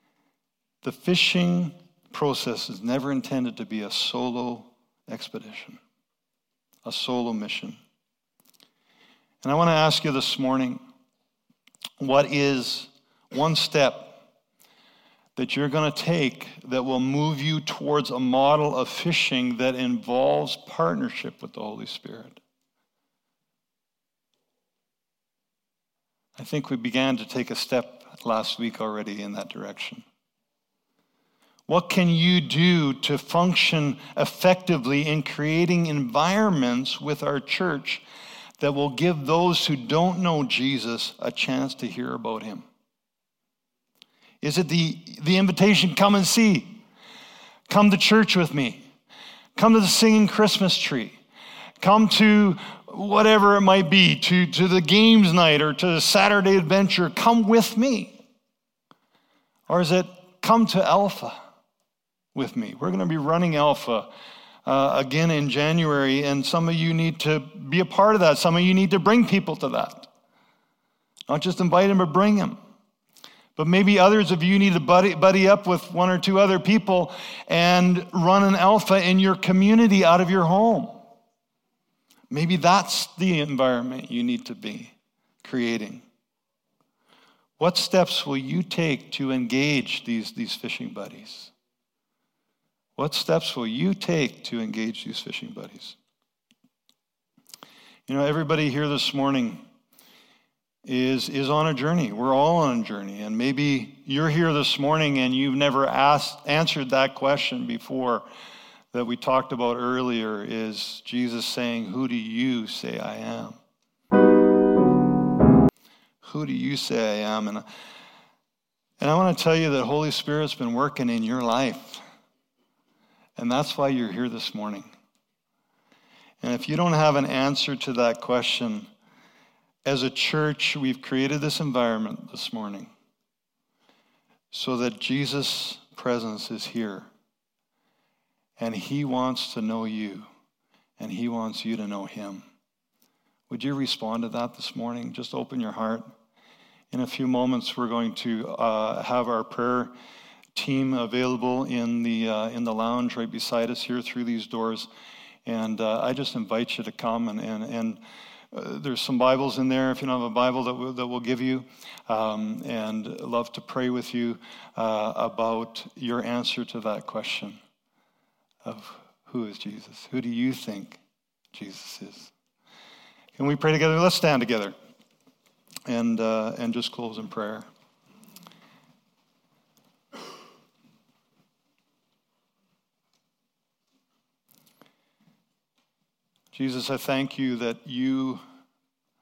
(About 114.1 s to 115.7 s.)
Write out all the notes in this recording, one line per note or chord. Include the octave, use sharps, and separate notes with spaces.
G3 B3 D#4 F#4 B4
D3 F#3 B3
D2 C3 E3 G#3 B3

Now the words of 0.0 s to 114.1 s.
The fishing process is never intended to be a solo expedition, a solo mission. And I want to ask you this morning what is one step that you're going to take that will move you towards a model of fishing that involves partnership with the Holy Spirit? I think we began to take a step last week already in that direction. What can you do to function effectively in creating environments with our church that will give those who don't know Jesus a chance to hear about him? Is it the, the invitation, come and see? Come to church with me. Come to the singing Christmas tree. Come to whatever it might be, to, to the games night or to the Saturday adventure, come with me? Or is it come to Alpha with me? We're going to be running Alpha uh, again in January, and some of you need to be a part of that. Some of you need to bring people to that. Not just invite them, but bring them. But maybe others of you need to buddy, buddy up with one or two other people and run an alpha in your community out of your home. Maybe that's the environment you need to be creating. What steps will you take to engage these, these fishing buddies? What steps will you take to engage these fishing buddies? You know, everybody here this morning is, is on a journey. We're all on a journey. And maybe you're here this morning and you've never asked, answered that question before that we talked about earlier is Jesus saying, Who do you say I am?